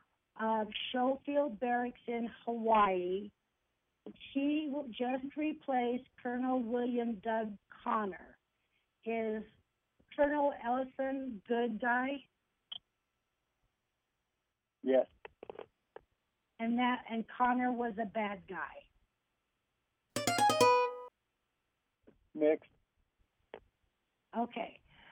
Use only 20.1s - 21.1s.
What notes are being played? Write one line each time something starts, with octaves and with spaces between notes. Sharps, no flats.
D5
F5
G#5
D#5
B4